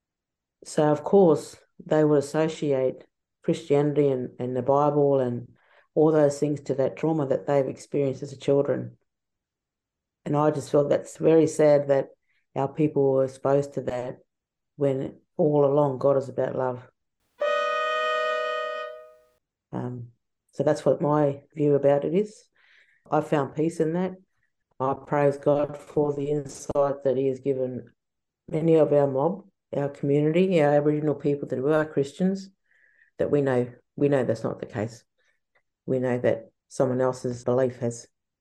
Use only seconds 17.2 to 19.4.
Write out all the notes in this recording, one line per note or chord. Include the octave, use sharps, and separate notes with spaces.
B4 D5 D#5